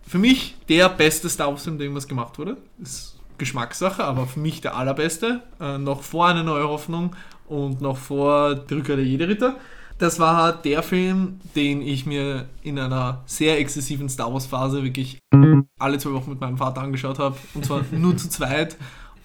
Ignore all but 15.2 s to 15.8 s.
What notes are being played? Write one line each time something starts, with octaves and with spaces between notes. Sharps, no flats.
C#3
D#3
C#3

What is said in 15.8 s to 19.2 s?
alle zwei Wochen mit meinem Vater angeschaut habe. Und zwar nur zu zweit.